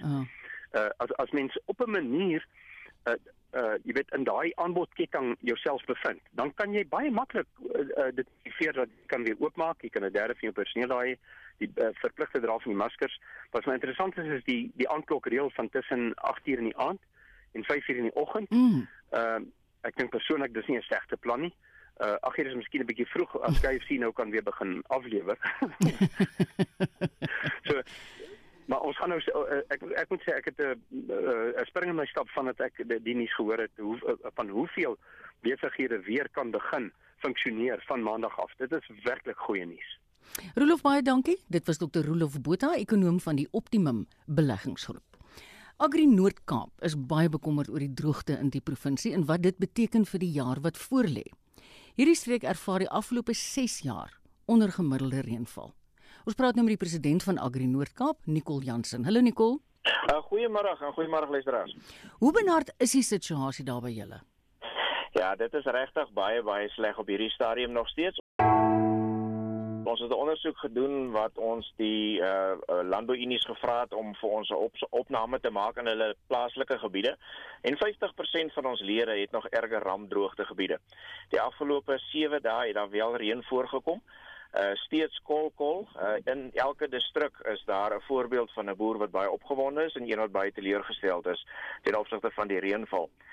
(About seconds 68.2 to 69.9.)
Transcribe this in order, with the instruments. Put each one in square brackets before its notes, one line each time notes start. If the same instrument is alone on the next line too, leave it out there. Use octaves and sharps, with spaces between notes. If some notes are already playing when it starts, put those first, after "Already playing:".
[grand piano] A2 [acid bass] E4 [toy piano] G4 F#5 A5